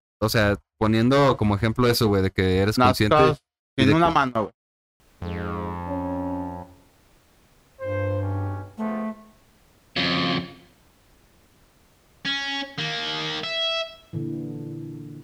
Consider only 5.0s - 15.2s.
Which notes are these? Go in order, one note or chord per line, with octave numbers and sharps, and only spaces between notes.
F2 G#2
C#4
G2 A#2 C5
B1 C#4 G4
C#2 F3 A3 B3
F2 C#3
C#4
D#3 A#3
E5
A#2 D3 E3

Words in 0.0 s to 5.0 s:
o sea, poniendo como ejemplo eso, güey, de que eres consciente. De una que- mano, güey.